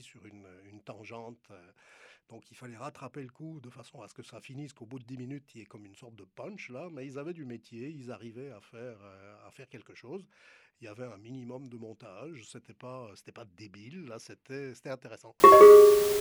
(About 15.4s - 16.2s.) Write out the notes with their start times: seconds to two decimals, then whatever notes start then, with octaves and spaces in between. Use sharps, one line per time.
15.44 G4
15.52 D#5
15.61 G#4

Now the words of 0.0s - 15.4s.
sur une, tangente. Euh, donc, il fallait rattraper le coup de façon à ce que ça finisse, qu'au bout de 10 minutes, il y ait comme une sorte de punch là. Mais ils avaient du métier, ils arrivaient à faire, euh, à faire quelque chose. Il y avait un minimum de montage. C'était pas, c'était pas débile. Là, c'était, c'était intéressant.